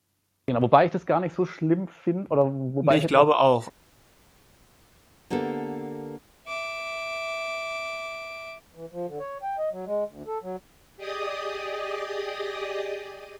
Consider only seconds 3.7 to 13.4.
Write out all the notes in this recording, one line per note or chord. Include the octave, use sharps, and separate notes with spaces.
D3 A#3 B3 G4 A4
E5 D6
E3
F3
D3
C#5
G5
D#5
F#3
G#3
D2
A4
F#3
G4 G#4 D5 D#5 D#6